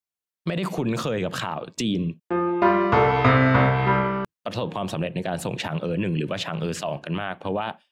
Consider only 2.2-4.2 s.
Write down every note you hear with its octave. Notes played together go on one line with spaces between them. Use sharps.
F3
G3 F4
C2 A4
C3
C2
G3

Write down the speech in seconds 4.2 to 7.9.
ประสบความสำเร็จในการส่งชางเอ๋อหนึ่งหรือว่าชางเอ๋อสองกันมาก เพราะว่า